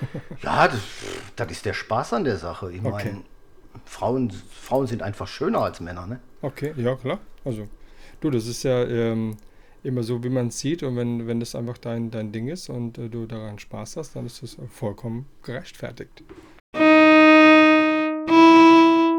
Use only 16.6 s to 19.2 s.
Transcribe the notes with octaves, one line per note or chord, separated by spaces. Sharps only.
D#4
E4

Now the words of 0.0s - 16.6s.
Ja, das, das ist der Spaß an der Sache. Ich Okay. meine, Frauen, Frauen sind einfach schöner als Männer, ne? Okay, ja klar. Also, du, das ist ja ähm, immer so, wie man es sieht und wenn, wenn das einfach dein, dein Ding ist und äh, du daran Spaß hast, dann ist das vollkommen gerechtfertigt.